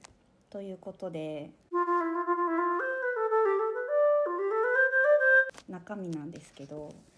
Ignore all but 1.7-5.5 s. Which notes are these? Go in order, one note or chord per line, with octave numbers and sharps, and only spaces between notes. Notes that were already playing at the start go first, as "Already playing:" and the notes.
F4
F4
E4
F4
F4
F4
E4
F4
C5
B4
A4
A4
G4
A4
B4
D5
F4
G4
A4
B4
C5
C5
D5
C5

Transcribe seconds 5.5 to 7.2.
中身なんですけど